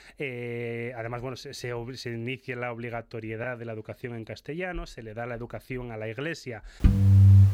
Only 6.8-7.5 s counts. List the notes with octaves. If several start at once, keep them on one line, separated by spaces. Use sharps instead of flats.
G2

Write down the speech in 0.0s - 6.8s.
eh, además, bueno, se, se se inicia la obligatoriedad de la educación en castellano, se le da la educación a la Iglesia